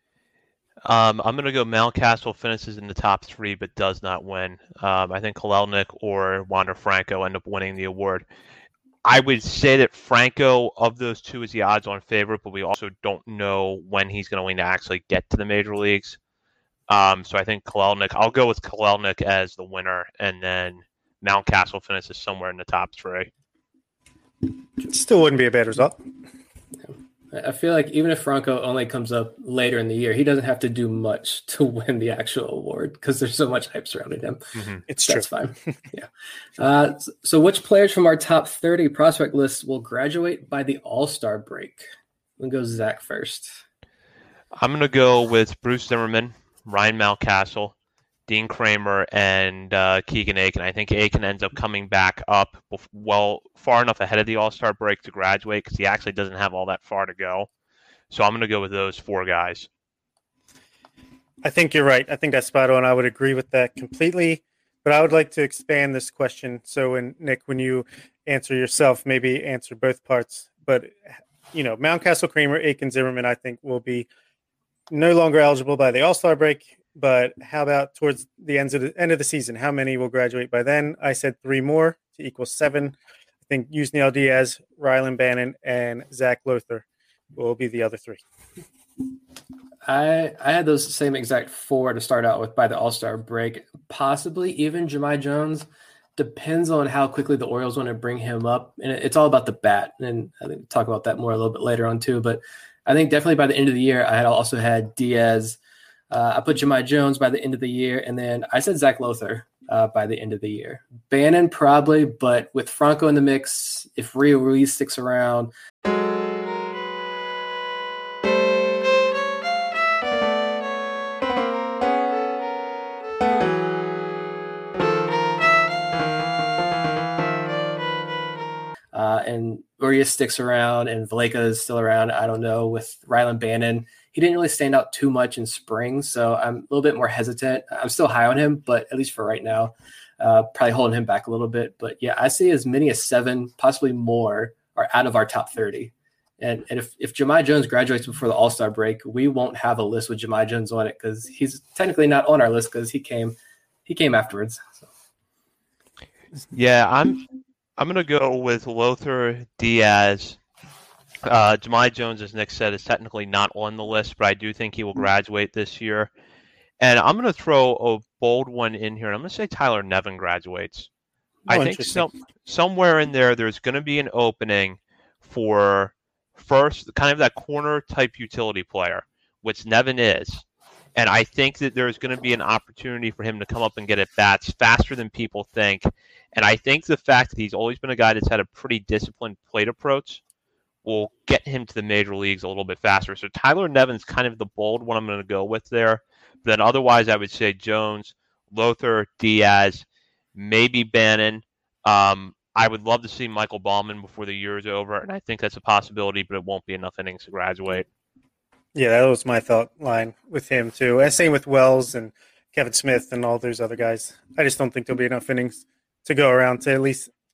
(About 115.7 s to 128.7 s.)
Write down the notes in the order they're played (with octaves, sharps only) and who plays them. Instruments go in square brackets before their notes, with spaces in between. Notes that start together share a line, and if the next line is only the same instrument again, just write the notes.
[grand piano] F#3 G#3 [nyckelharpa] A4
[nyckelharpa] A#4
B4
[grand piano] G3 A3 [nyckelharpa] C5
[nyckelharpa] C5
C#5
F5
E5
[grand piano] B3 [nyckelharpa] D5
[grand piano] A#3
A3 B3
[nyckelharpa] C#5
[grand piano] C4 [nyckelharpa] B4
[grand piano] B3
A#3 C4
[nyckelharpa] A#4
[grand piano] B3 C#4 [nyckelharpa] G#4
[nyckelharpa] A4
A#4
A4
[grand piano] A3 B3
[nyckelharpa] G#4
[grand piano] E3 F#3
F#3
[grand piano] D#3 F3 [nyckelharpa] A4
[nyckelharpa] A#4
E5
F5
[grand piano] E3
D#3
E3
D#3
F3
E3
D#3
E3
[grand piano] D#3 F3 [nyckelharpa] E5
[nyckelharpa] D5
B4
B4
A#4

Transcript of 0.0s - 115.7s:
Um, I'm going to go Mountcastle finishes in the top three, but does not win. Um, I think Kelenic or Wander Franco end up winning the award. I would say that Franco of those two is the odds-on favorite, but we also don't know when he's going to actually get to the major leagues. Um, so I think Kelenic. I'll go with Kelenic as the winner, and then Mountcastle finishes somewhere in the top three. Still wouldn't be a bad result. I feel like even if Franco only comes up later in the year, he doesn't have to do much to win the actual award because there's so much hype surrounding him. Mm-hmm. It's That's true. fine. yeah. Uh, so, which players from our top 30 prospect list will graduate by the All Star break? We'll go Zach first. I'm going to go with Bruce Zimmerman, Ryan Mountcastle, Dean Kremer and uh, Keegan Akin. I think Akin ends up coming back up well far enough ahead of the All Star break to graduate because he actually doesn't have all that far to go. So I'm going to go with those four guys. I think you're right. I think that's spot on. I would agree with that completely. But I would like to expand this question. So, when Nick, when you answer yourself, maybe answer both parts. But you know, Mountcastle, Kremer, Akin, Zimmermann, I think will be no longer eligible by the All Star break but how about towards the end of the end of the season? How many will graduate by then? I said three more to equal seven. I think Yusniel Diaz, Rylan Bannon, and Zach Lowther will be the other three. I I had those same exact four to start out with by the All Star break. Possibly even Jahmai Jones. Depends on how quickly the Orioles want to bring him up, and it's all about the bat. And I think we'll talk about that more a little bit later on too. But I think definitely by the end of the year, I had also had Diaz, uh, I put Jahmai Jones by the end of the year, and then I said Zach Lowther uh, by the end of the year. Bannon probably, but with Franco in the mix, if Rio Ruiz sticks around